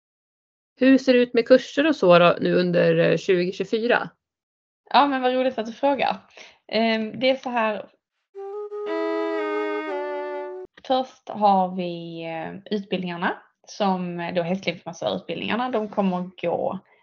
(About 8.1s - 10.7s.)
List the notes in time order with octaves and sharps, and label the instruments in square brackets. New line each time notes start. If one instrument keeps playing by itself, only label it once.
[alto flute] G4
G#4
G#4
[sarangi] E4
D#4
[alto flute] G4
[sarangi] D4 [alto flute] F#4